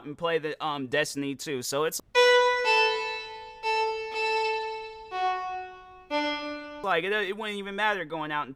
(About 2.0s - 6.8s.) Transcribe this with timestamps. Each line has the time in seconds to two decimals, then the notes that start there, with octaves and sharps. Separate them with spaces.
2.15 B4
2.65 A4
3.63 A4
4.13 A4
5.12 F#4
6.11 D4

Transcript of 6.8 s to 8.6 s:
like it, it wouldn't even matter going out and